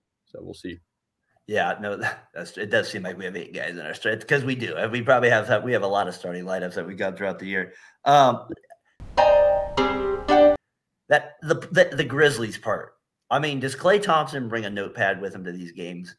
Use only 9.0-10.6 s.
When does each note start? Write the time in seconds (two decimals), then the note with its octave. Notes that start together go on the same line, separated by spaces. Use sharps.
9.17 C5 D5 D#5 G5 G#5 A#5
9.77 G3 C4 G4 G#4 C5
10.28 D4 G4 F#5 G5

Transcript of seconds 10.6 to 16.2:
that the, the the Grizzlies part. I mean, does Klay Thompson bring a notepad with him to these games?